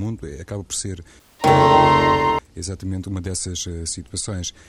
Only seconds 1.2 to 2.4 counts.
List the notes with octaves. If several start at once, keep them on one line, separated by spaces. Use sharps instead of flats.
F1 C#2 D#3 A3 A#5 C6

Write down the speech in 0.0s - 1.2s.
do mundo acaba por ser